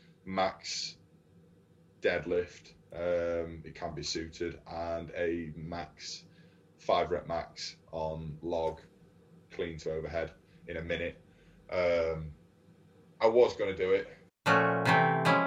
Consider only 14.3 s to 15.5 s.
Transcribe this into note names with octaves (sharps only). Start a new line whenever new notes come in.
A#2 F3 A3 C#4 F#4
C3 E3 A3 C4
F3 G#3 C#4 E4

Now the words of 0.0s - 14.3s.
max deadlift. Um, it can be suited, and a max five rep max on log, clean to overhead in a minute. Um, I was going to do it,